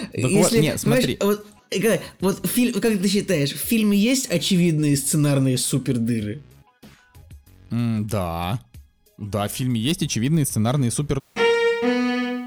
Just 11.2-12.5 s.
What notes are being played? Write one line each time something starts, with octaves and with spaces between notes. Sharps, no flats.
A#4
B3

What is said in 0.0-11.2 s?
вот, нет, смотри. Вот, вот фильм, как ты считаешь, в фильме есть очевидные сценарные супердыры? М, да. Да, в фильме есть очевидные сценарные супер...